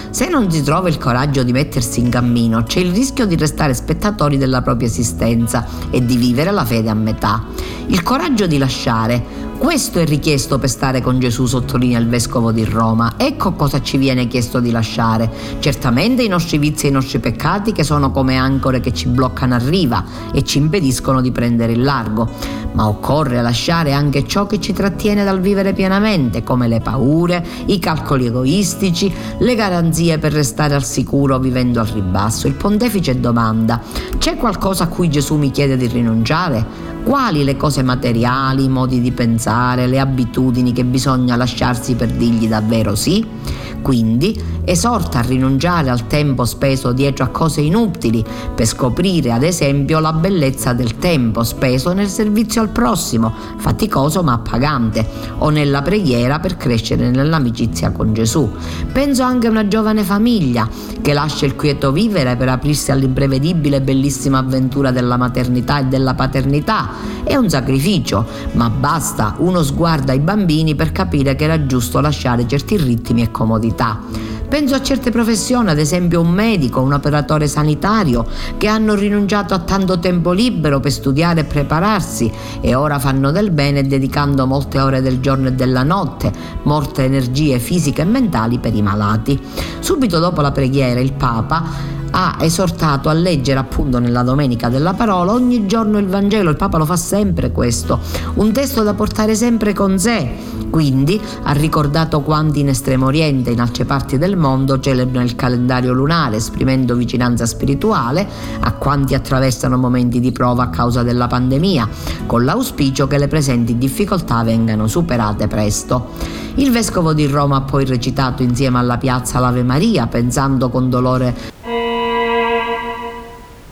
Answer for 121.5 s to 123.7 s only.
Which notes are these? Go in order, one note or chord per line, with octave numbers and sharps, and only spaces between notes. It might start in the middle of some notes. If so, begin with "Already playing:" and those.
A#3 B5